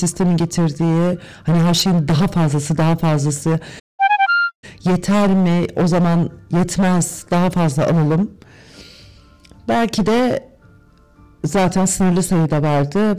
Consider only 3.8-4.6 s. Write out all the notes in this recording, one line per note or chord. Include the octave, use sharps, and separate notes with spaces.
G5
G#5
G5
F6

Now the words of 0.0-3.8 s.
sistemin getirdiği hani her şeyin daha fazlası daha fazlası